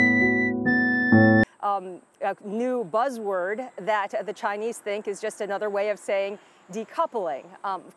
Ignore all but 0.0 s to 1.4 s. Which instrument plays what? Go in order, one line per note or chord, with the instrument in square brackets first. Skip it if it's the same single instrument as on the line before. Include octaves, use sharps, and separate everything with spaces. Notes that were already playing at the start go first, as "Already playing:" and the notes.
Already playing: [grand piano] A2 B3 [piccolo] B6
[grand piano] F#4
[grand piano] B3 [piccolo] A6
[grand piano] A2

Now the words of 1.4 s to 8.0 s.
um, a new buzzword that the Chinese think is just another way of saying decoupling. Um, of